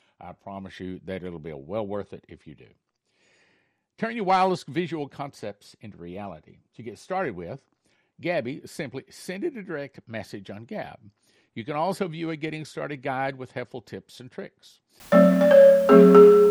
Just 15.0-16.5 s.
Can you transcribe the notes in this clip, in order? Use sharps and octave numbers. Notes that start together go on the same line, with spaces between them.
F#3 A3 C4 D5
D5
C#5
F#3 A3 C4 G#4
G#4